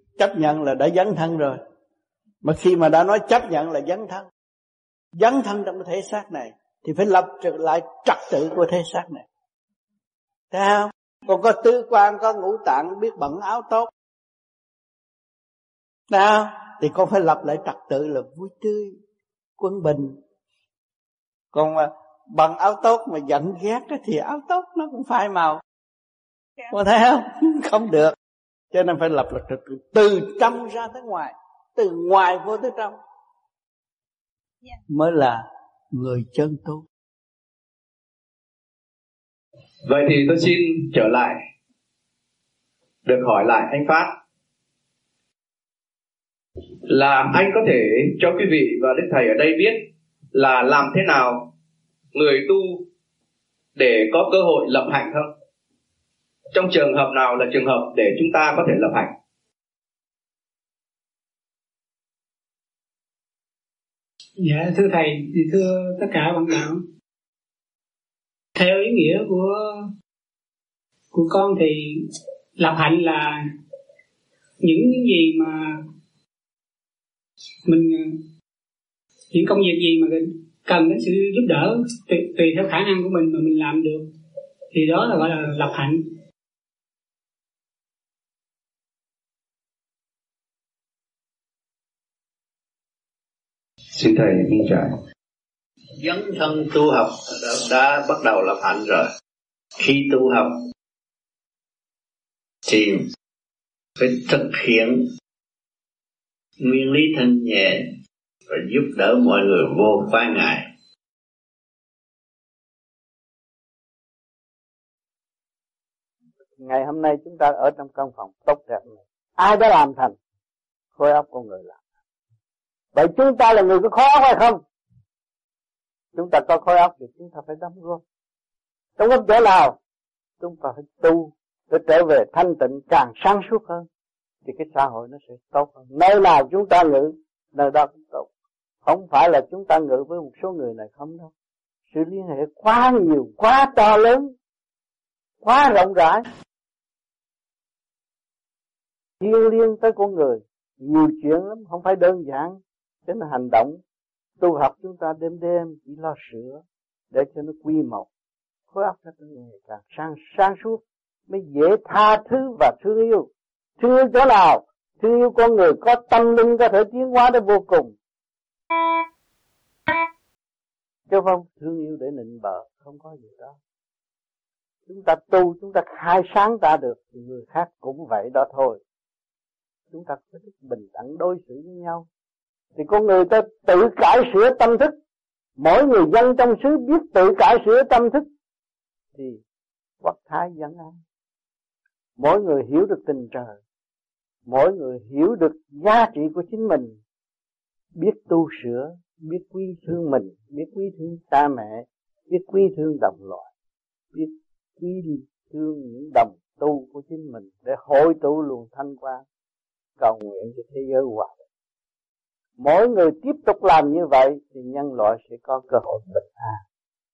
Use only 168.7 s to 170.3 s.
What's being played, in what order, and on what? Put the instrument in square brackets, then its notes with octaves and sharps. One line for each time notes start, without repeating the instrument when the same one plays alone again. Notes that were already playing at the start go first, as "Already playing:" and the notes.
Already playing: [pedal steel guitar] E4
D#4
E4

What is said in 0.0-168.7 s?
chấp nhận là đã dấn thân rồi. Mà khi mà đã nói chấp nhận là dấn thân. Dấn thân trong cái thể xác này thì phải lập lại trật tự của thể xác này. Thấy không? Còn có tư quan có ngũ tạng biết bận áo tốt. Không thì con phải lập lại trật tự là vui tươi quân bình. Còn mà bằng áo tốt mà giận ghét thì áo tốt nó cũng phai màu. Yeah. con thấy không? Không được. Cho nên phải lập lại trật tự từ trong ra tới ngoài từ ngoài vô tới trong. Yeah. mới là người chân tu vậy thì tôi xin trở lại được hỏi lại anh phát là anh có thể cho quý vị và đức thầy ở đây biết là làm thế nào người tu để có cơ hội lập hạnh không? Trong trường hợp nào là trường hợp để chúng ta có thể lập hạnh? Dạ thưa thầy thưa tất cả bạn đạo, theo ý nghĩa của của con thì lập hạnh là những gì mà mình những công việc gì mà cần đến sự giúp đỡ tùy, tùy theo khả năng của mình mà mình làm được thì đó là gọi là lập hạnh. Xin thầy minh trải dấn thân tu học đã, đã bắt đầu lập hạnh rồi. Khi tu học thì phải thực hiện nguyên lý thanh nhẹ và giúp đỡ mọi người vô khoái ngại. Ngày hôm nay chúng ta ở trong căn phòng tốt đẹp này. Ai đã làm thành? Khối óc con người làm. Vậy chúng ta là người có khối óc hay không? Chúng ta có khối óc thì chúng ta phải đóng góp. Đóng góp chỗ nào, chúng ta phải tu để trở về thanh tịnh, càng sáng suốt hơn thì cái xã hội nó sẽ tốt hơn. Nơi nào chúng ta ngự, nơi đó cũng tốt. Không phải là chúng ta ngự với một số người này không đâu. Sự liên hệ quá nhiều, quá to lớn, quá rộng rãi. Thiên liên tới con người, nhiều chuyện lắm, không phải đơn giản. Thế nên hành động, tu học chúng ta đêm đêm chỉ lo sửa để cho nó quy một. Khối óc nó ngày càng sang sang suốt, mới dễ tha thứ và thương yêu thương yêu chỗ nào thương yêu con người có tâm linh, có thể tiến hóa đến vô cùng.